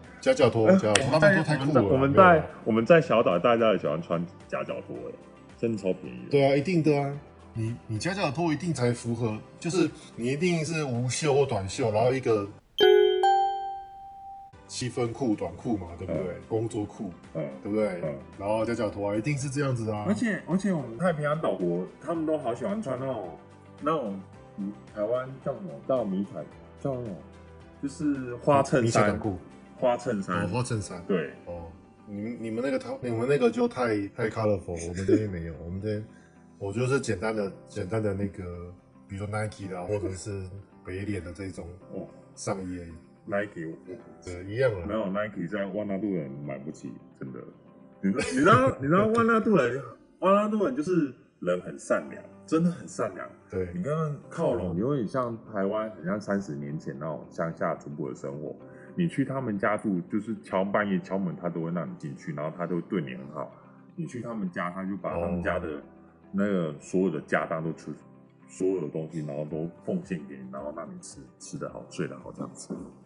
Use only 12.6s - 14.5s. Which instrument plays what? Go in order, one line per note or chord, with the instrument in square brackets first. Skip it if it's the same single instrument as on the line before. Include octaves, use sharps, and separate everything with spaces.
[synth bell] F#4 G#4 G7
G5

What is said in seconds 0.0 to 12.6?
夹脚拖，夹脚拖。他们都太酷了。我们在我们在小岛，大家也喜欢穿夹脚拖，的，真的超便宜。对啊，一定的啊。你你夹脚拖一定才符合，就是你一定是无袖或短袖，然后一个